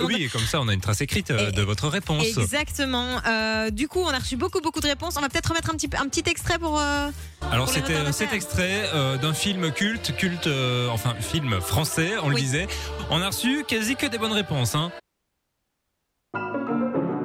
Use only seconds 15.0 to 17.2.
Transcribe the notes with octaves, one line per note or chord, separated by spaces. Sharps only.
G#1 F#4 B5 F6 E7
A#2 C#4
F#1 D3 A#3 E6
C5
G2 C#3 E3 F3 G#3 C#4
B2 D3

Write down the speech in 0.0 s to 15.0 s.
le monde. oui, et comme ça, on a une trace écrite Et- de votre réponse. Exactement. Euh, du coup, on a reçu beaucoup beaucoup de réponses. On va peut-être remettre un petit un petit extrait pour. euh, Alors c'était extrait euh, d'un film culte, culte, euh, enfin film français, on le disait. On a reçu quasi que des bonnes réponses. Hein.